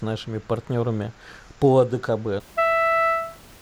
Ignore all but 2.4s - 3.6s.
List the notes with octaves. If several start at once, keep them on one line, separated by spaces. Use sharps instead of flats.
E5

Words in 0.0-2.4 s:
нашими партнерами по АДКБ?